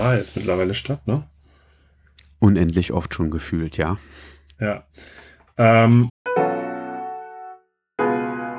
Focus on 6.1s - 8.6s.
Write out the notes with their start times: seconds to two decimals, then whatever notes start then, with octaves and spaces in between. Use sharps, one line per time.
6.26 B4
6.36 B1 B2 F#3 C#4 F4 F#4 A4
7.99 C#2 B2 G#3 B3 F4 G#4 B4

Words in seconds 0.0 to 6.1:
Mal jetzt mittlerweile statt, ne? Unendlich oft schon gefühlt, ja. Ja. Ähm,